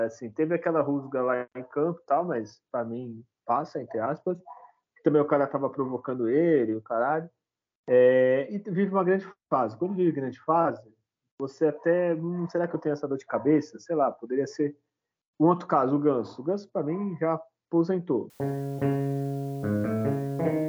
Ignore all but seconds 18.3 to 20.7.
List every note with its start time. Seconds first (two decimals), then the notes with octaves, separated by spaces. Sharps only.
18.40 C#3
18.82 C#3
19.63 G#2
19.84 A2
20.05 C#3
20.39 E3
20.45 D#3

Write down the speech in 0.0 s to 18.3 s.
Assim, teve aquela rusga lá em campo tal, mas para mim passa, entre aspas. Também o cara tava provocando ele, o caralho. É, e vive uma grande fase. Quando vive grande fase, você até. Hum, será que eu tenho essa dor de cabeça? Sei lá, poderia ser. Um outro caso, o Ganso. O Ganso, para mim, já aposentou.